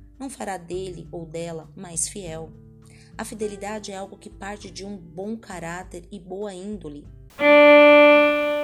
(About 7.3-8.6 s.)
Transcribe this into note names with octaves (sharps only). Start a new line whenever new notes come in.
D4